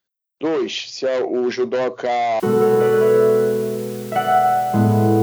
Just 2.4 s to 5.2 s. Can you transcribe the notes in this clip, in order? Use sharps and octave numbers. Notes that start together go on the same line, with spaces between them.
B2 G#3 B3 F#4 A4
A4 C#5
B4 D5
C#5 E5
D5 E5 F#5
A2 G#3 B3